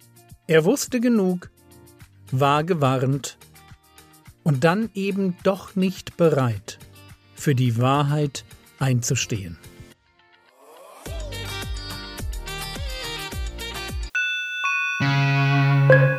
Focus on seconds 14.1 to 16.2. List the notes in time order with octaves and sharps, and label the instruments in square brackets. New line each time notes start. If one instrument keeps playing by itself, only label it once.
[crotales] F#6 E7
C#6 D#7
[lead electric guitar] C#3
[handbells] C5 G#6